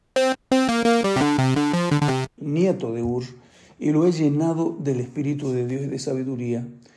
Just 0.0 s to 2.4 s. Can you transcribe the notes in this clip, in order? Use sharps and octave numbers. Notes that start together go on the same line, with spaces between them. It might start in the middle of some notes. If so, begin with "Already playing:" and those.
C4
C4
A#3
A#3
G3
C3
D3
C3
D3
F3
D3
D3
C3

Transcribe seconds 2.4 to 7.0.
nieto de Ur, y lo he llenado del Espíritu de Dios y de sabiduría,